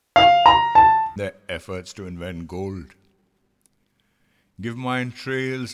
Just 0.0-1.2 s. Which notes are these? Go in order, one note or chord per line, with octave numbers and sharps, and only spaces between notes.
F5
A#5
A5